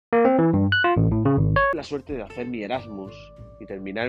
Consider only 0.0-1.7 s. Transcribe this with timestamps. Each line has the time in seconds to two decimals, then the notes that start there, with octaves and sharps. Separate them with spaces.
0.13 A#3
0.25 C4
0.39 E3
0.53 G2
0.72 F#6
0.84 F4
0.97 A1
1.12 A2
1.25 C#3
1.37 G#1
1.56 C#5